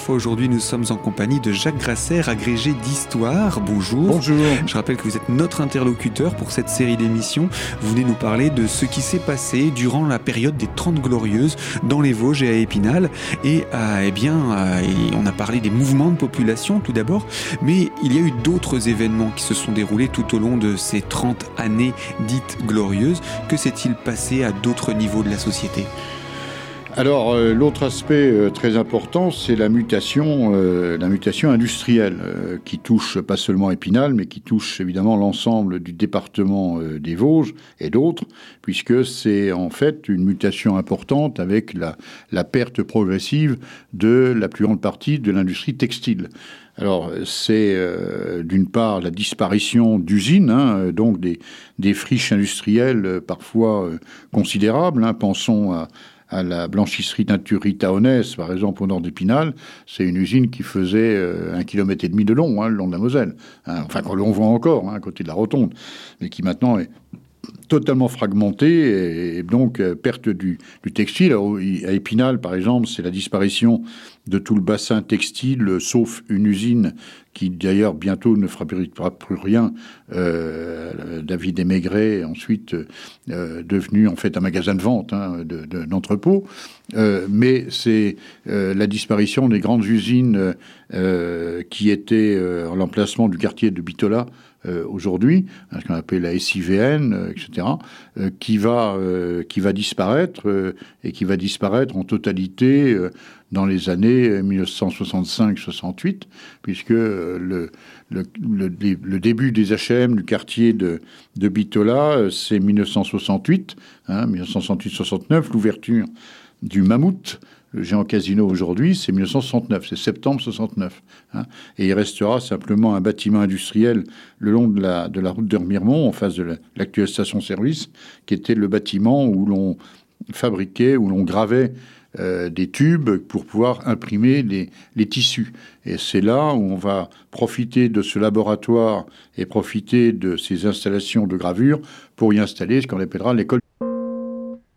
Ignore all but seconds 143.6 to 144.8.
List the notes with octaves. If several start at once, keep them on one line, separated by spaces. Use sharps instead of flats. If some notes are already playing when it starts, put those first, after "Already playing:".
A#3 C5